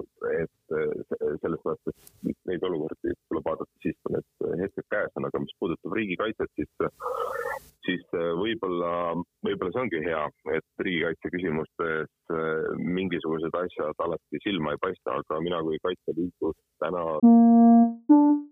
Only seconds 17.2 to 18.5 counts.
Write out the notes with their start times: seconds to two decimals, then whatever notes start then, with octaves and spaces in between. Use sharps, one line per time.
17.23 A#3
18.09 D4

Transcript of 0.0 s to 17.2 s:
et selles mõttes neid olukordi tuleb vaadata siis, kui need hetked käes on, aga mis puudutab riigikaitset, siis, siis võib-olla, võib-olla see ongi hea, et riigikaitse küsimustes mingisugused asjad alati silma ei paista, aga mina kui Kaitseliidus täna